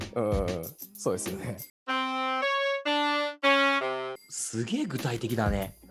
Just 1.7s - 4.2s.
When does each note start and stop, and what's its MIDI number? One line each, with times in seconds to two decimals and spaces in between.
1.88 2.42 60
2.42 2.76 73
2.86 3.27 62
3.43 3.76 61
3.81 4.12 48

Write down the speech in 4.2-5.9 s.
すげえ具体的だね。